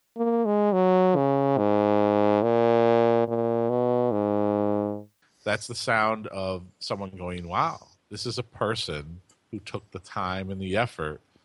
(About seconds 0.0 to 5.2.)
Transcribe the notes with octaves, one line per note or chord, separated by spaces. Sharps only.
A#3
G#3
F#3
C#3
G#2
A#2
A#2
B2
G#2